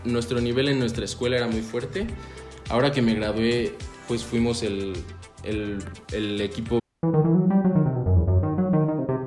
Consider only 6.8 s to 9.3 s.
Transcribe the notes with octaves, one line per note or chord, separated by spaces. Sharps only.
E3
D#3
E3
F#3
G3
F#3
D#3
C3
B2
F#2
E2
F#2
D#3
F#3
D#3
D#3
C3
C3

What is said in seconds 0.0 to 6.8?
nuestro nivel en nuestra escuela era muy fuerte. Ahora que me gradué, pues fuimos el, el- el equipo